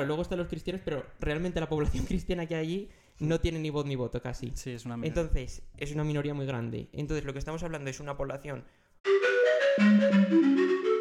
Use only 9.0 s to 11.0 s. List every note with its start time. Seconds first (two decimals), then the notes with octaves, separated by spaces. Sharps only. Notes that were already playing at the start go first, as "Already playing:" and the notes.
9.06 G4
9.22 B4
9.45 D#5
9.60 C#5
9.79 G#3
10.00 C#5
10.12 G3
10.30 E4
10.42 C#4
10.56 F#4
10.68 F#4
10.84 A4